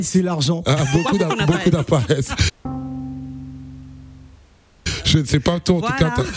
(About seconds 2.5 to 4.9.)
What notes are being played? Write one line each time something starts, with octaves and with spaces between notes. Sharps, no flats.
F#1 C#2 C4